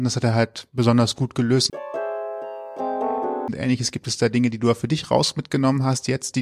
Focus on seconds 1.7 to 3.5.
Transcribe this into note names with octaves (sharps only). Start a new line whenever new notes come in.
C#5 D5 A5 C6
G#4 C5 E5
A#5
G#3 C4 G5 D6
A3 B3 C4
D4 F#4 G#4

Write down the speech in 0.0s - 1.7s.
Und das hat er halt besonders gut gelöst.